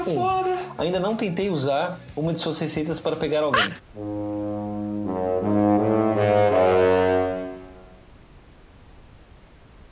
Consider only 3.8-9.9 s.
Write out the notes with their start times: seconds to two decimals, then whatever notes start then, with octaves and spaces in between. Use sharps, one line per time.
3.96 G#2
5.05 F#2
5.41 G#2
5.78 A2
6.15 G#2
6.51 F#2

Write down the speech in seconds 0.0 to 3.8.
foda. Ainda não tentei usar uma de suas receitas para pegar alguém.